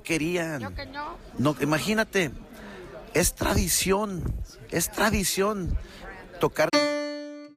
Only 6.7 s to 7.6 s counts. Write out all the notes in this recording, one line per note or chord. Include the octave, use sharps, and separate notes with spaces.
D4